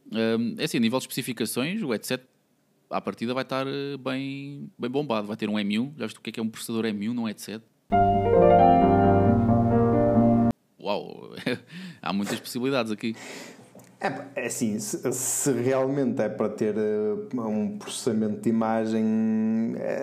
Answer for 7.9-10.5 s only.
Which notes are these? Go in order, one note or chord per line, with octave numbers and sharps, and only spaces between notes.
G2 F5
G2
A#4
F3 C5
D5
F5
C4 G5
G2
G2
A#2
A#2
A#3
D4
A#2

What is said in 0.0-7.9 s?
Um, é assim, a nível de especificações, o headset à partida vai estar eh, bem, bem bombado. Vai ter um M1. Já viste o que é, que é um processador M1 num headset?